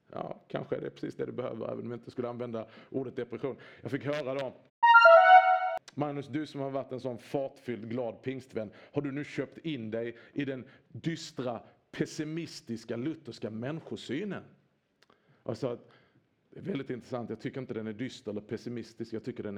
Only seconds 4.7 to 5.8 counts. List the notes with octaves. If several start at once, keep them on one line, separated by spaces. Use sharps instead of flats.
A#5
F6
E5
F#5